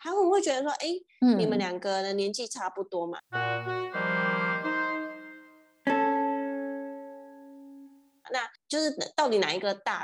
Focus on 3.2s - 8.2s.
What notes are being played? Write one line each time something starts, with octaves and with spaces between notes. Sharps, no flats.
A#2 F#4
F#4
D#3 F3 G3 A#3 G4 C5
D#4 C5
C#4 A4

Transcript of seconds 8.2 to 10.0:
嗯、那就是到底哪一个大？